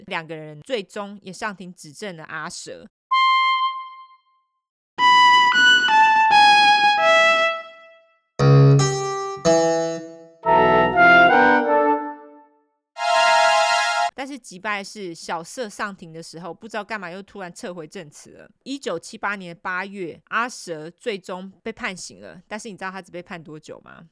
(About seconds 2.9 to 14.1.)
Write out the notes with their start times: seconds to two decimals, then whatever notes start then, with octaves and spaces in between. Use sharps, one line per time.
3.11 C6
5.00 B5
5.54 F#6
5.91 A5
6.32 G#5
7.00 E5
8.40 C#2
8.79 G4
9.45 E3
10.46 B1 E3 F#4 A4 E5 A#5
10.96 C3 F3 E4 F5
11.29 B3 D4 A#4 B4 F#5 G5
11.65 D4 A4
12.95 E5 F5 G#5 A#5 C6 F6